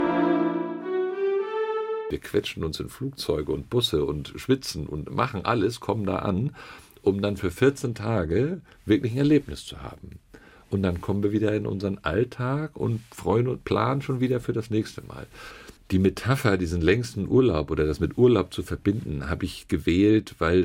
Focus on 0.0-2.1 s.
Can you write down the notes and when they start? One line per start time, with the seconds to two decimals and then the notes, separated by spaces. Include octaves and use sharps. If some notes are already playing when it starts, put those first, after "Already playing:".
Already playing: F3 A#3 D4 E4
0.81 F#4
1.12 G4
1.42 A4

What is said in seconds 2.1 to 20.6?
Wir quetschen uns in Flugzeuge und Busse und schwitzen und machen alles, kommen da an, um dann für 14 Tage wirklich ein Erlebnis zu haben. Und dann kommen wir wieder in unseren Alltag und freuen und planen schon wieder für das nächste Mal. Die Metapher, diesen längsten Urlaub oder das mit Urlaub zu verbinden, habe ich gewählt, weil